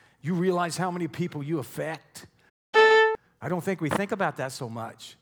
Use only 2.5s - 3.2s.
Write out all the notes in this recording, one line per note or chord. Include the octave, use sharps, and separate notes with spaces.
A4